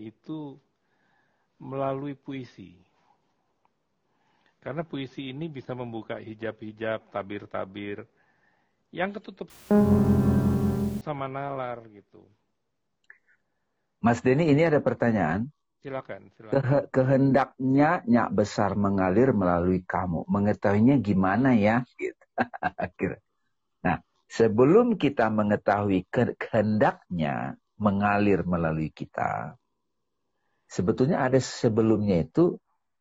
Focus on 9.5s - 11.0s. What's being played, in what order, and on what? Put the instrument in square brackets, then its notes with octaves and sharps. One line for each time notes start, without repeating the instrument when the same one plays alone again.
[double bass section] F1 F#2 G3 [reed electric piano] G#3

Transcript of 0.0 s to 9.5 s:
itu melalui puisi. Karena puisi ini bisa membuka hijab-hijab, tabir-tabir yang ketutup